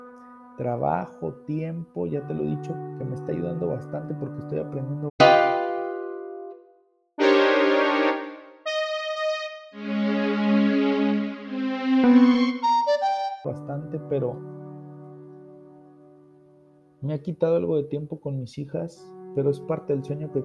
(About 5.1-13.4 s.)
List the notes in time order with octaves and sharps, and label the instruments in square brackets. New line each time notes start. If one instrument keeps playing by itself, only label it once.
[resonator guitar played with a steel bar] F4 G4 B4 D#5 F5 G5
[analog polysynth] D4 D#4 G4 A#4 C5 C#5
D#5
D#5
[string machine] G#3 C#4
C4
[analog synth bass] B3 [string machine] C6 C#6
[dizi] A#5
D5
G5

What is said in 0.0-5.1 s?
trabajo, tiempo, ya te lo he dicho, que me está ayudando bastante porque estoy aprendiendo